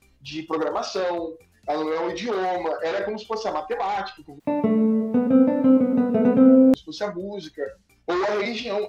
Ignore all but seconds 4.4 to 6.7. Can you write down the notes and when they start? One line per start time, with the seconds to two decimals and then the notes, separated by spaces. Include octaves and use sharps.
4.47 D4
4.64 A3
5.14 B3
5.31 C4
5.47 D4
5.64 C4
5.81 B3
5.97 B3
6.14 A3
6.25 B3
6.37 C4